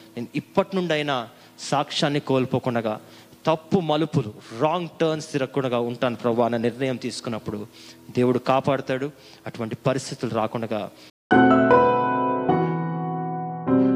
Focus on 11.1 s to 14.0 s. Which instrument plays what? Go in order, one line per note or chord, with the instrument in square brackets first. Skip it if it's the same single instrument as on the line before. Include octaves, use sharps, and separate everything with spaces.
[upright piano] B2 A3 C4 F#5 F#6
E5 E6
B4 B5
E3 B3 F#4 F#5
B2 G3 C4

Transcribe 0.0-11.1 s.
నేను ఇప్పటి నుండి అయినా సాక్ష్యాన్ని కోల్పోకుండా తప్పు మలుపులు రాంగ్ టర్న్స్ తిరగకుండా ఉంటాను ప్రభు అన్న నిర్ణయం తీసుకున్నప్పుడు దేవుడు కాపాడుతాడు. అటువంటి పరిస్థితులు రాకుండా